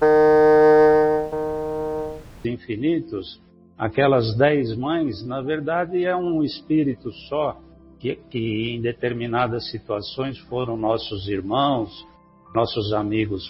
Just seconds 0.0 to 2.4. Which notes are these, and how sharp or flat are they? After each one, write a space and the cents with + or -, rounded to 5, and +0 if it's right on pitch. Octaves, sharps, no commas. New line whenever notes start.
D#3 -25
D#3 -10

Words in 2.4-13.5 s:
infinitos, aquelas dez mães, na verdade, é um espírito só, que, que em determinadas situações foram nossos irmãos, nossos amigos